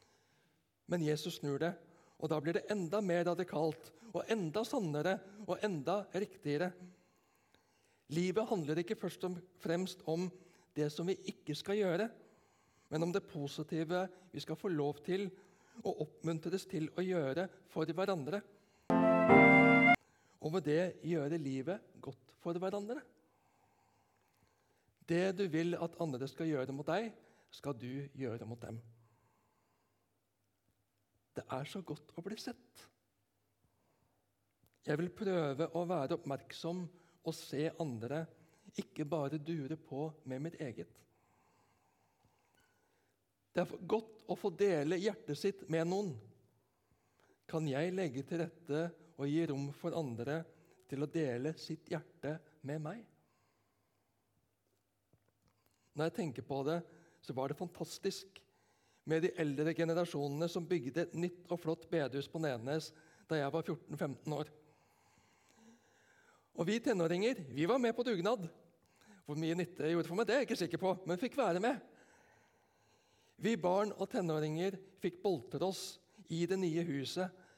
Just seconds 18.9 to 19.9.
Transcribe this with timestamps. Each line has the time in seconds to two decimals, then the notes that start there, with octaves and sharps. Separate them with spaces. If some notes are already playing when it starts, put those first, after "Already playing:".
Already playing: F3 A3 C4
19.01 E5
19.28 C3 D#3 G3 A#3 F5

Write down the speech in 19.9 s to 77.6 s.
og med det gjøre livet godt for hverandre. Det du vil at andre skal gjøre mot deg, skal du gjøre mot dem. Det er så godt å bli sett. Jeg vil prøve å være oppmerksom og se andre, ikke bare dure på med mitt eget. Det er godt å få dele hjertet sitt med noen kan jeg legge til rette og gi rom for andre til å dele sitt hjerte med meg. Når jeg tenker på det, så var det fantastisk med de eldre generasjonene som bygde et nytt og flott bedehus på Nenes da jeg var 14-15 år. Og vi tenåringer vi var med på dugnad. Hvor mye nytte gjorde for meg, det er jeg ikke sikker på, men fikk være med. Vi barn og tenåringer fikk boltre oss i det nye huset,